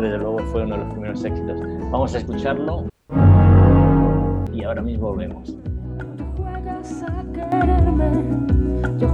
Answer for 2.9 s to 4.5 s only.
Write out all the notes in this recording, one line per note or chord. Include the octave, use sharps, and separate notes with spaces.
F#1 D#3 C#4